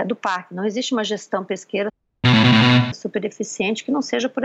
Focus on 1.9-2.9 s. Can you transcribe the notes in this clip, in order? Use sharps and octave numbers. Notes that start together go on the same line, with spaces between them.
B2
A2
B2
A2
B2